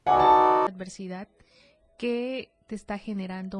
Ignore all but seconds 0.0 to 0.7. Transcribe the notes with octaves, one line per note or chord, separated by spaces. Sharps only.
B3 D#4 F#4 A4 D5 F#5 G#5
A5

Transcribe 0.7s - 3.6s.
adversidad que te está generando